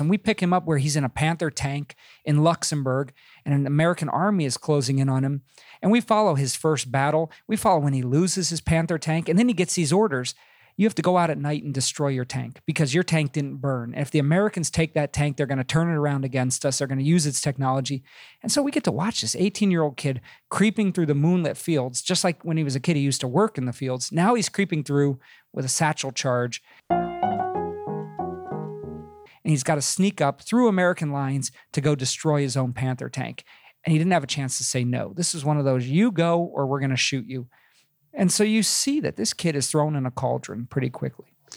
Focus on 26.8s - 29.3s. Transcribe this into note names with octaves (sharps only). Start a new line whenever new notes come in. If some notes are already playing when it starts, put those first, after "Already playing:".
A#1 F4 F5
G#2 F#3 F#5
F5
F#4 F#5
F2 G#4 G#5
D#3 G#3
F2 F#4 F#5
F#4
D#3 G#3 G#4
D#2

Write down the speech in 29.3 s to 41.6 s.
and he's got to sneak up through American lines to go destroy his own Panther tank. And he didn't have a chance to say no. This is one of those you go or we're going to shoot you. And so you see that this kid is thrown in a cauldron pretty quickly.